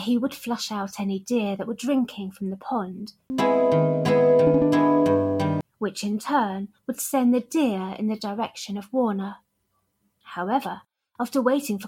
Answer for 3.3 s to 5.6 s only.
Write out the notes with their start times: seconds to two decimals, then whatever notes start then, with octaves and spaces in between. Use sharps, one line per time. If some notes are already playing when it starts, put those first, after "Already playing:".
Already playing: C4
3.38 G#3 B3 E4 G#4
3.72 D#3
4.05 G#3 B3 E4 G#4
4.39 D#3
4.47 D4
4.54 C#4
4.62 D4
4.72 G#3 B3 E4 G#4
5.06 G2
5.40 D#3 G3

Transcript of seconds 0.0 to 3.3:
he would flush out any deer that were drinking from the pond,